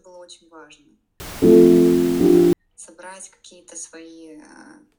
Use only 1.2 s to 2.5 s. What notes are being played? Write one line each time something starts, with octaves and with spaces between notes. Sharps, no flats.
F3 A3 C4 A4
F3 D4 G4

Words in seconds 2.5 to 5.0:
Собрать какие-то свои а,